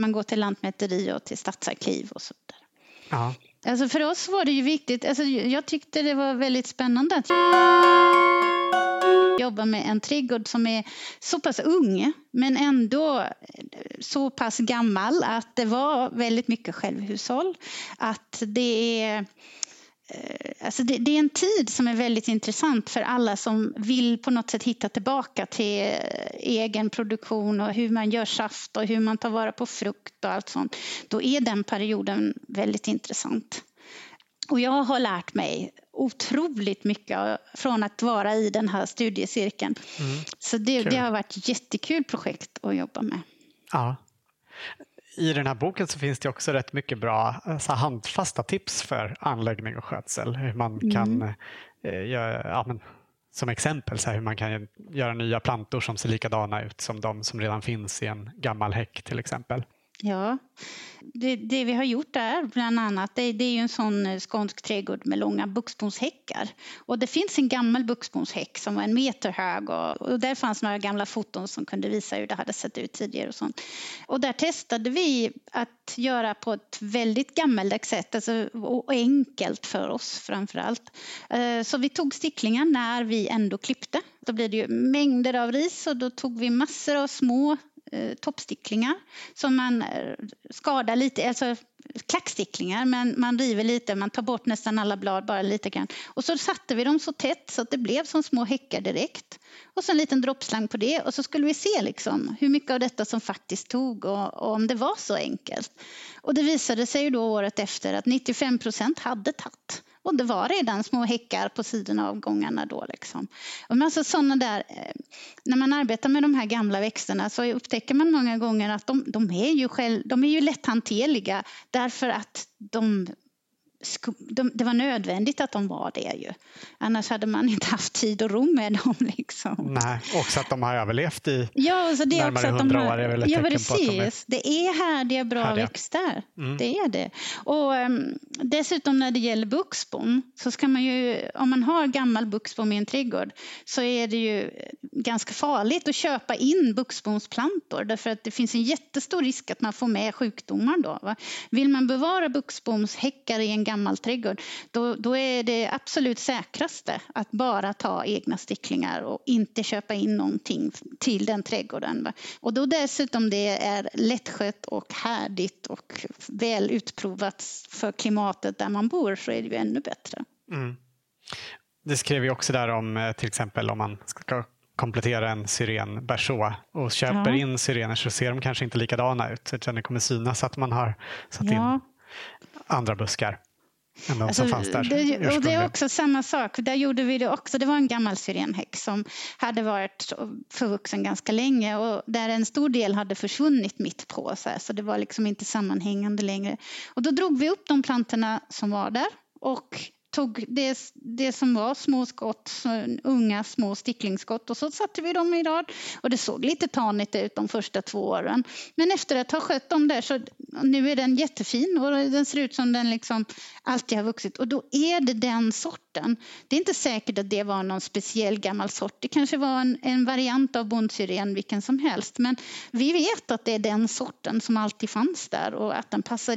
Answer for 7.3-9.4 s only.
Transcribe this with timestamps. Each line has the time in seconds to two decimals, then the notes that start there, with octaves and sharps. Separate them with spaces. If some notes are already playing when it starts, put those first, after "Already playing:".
Already playing: F4 C#5
7.53 F#5
7.83 C#5
8.13 C#6
8.42 C#5
8.72 F#5
9.01 F#4 C#5